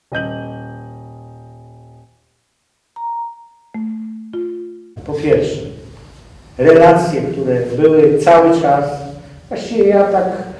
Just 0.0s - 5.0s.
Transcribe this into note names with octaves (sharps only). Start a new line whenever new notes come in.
D#1 D#5 G6 F#7
A#5
A3
F4